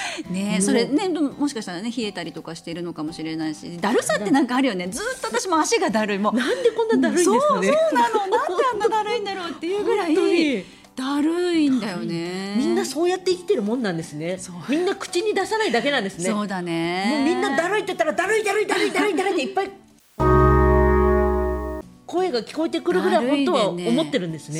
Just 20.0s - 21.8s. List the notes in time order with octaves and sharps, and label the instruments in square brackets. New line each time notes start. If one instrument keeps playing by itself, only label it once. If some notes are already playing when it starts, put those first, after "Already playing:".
[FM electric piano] C2 [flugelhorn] G#3 [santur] D#4 [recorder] F#4